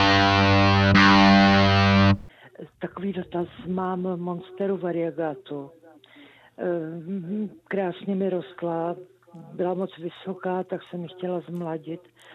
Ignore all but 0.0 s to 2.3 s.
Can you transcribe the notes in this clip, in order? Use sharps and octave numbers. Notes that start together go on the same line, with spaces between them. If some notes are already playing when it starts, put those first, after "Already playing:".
Already playing: G2
G2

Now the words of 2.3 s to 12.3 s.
Takový dotaz mám Monsteru variegatu krásně mi rostla, byla moc vysoká, tak jsem ji chtěla zmladit